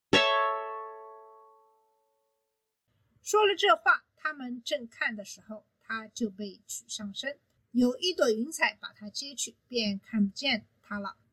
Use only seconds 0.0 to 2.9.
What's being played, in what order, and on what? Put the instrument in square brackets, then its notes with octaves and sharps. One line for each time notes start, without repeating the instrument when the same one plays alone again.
[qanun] A4 C#5 E5 A5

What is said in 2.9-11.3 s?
说了这话，他们正看的时候，他就被取上身，有一朵云彩把他接去，便看不见他了。